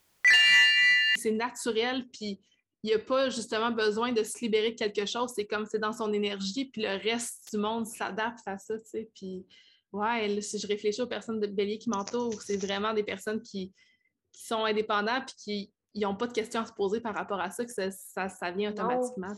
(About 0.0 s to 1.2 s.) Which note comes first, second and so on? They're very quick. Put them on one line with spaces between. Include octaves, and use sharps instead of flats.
B6 D7 A6 F7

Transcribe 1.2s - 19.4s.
c'est naturel, puis il n'y a pas justement besoin de se libérer de quelque chose. C'est comme c'est dans son énergie, puis le reste du monde s'adapte à ça, tu sais. Puis, ouais, si je réfléchis aux personnes de bélier qui m'entourent, c'est vraiment des personnes qui, sont indépendantes, puis qui n'ont pas de questions à se poser par rapport à ça, que ça, ça, vient automatiquement.